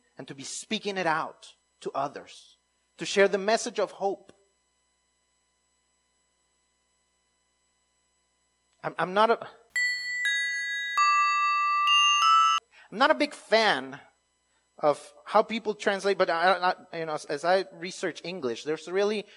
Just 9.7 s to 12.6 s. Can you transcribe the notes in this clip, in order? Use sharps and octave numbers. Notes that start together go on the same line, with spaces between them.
B6
G#6
D6
F7
E6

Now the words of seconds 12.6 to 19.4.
I'm not a big fan of how people translate, but I, I, you know, as I research English, there's really